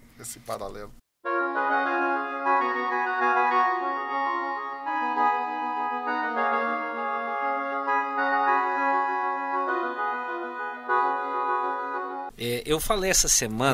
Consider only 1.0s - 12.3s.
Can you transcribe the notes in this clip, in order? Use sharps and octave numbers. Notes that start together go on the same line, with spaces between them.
F4 A#4 C#5
C#4
G#4 B4 D#5
C#4 D#5 F#5
F4 F5 G#5
C#4
G#4
C#4
F#4 G#5 B5
B3 A#5 C#6
B3 A#5 C#6
F#4 G#5 B5
F#4 F#5 A#5
B3 F5 G#5
B3 G#5 B5
F#4 A#5 C#6
F4
C#4
G#4
C#4
F4
C#4
G#4
C#4
D#4 G#5 B5
B3
G#4 G#5 B5
B3
D#4
B3
G#4
B3
D#4 F#5 A#5
A#3 D#5 F#5
G#4 C#5 F5
A#3 C#5 F5
D#4
A#3
G#4
A#3
G#4
C#4
C#4
G#4
G#4 G#5 B5
C#4
C#4 F#5 A#5
G#4 F#5 A#5
F#4 G#5 B5
C#4
C#4
F#4
F#4
C#4
C#4
F#4
F4 B4 D#5
B3
G#4
B3
F4
B3
G#4
B3
F#4 G#4 B4
C#4
C#4
F#4
F#4
C#4
C#4
F#4
C#4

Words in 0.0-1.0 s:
esse paralelo.